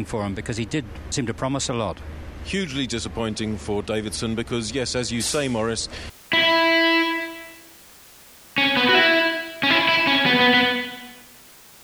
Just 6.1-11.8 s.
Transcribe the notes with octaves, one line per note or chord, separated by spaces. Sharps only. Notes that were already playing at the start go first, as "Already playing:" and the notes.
E4
C#4
B3
F#4
E4
C#4
E4
E4
C#4
B3
B3
B3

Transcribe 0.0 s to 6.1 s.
for him because he did seem to promise a lot hugely disappointing for Davidson because, yes, as you say, Maurice,